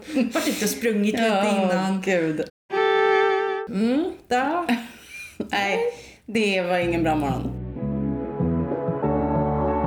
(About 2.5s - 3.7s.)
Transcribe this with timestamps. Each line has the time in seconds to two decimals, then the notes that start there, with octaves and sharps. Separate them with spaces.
2.71 G4 A4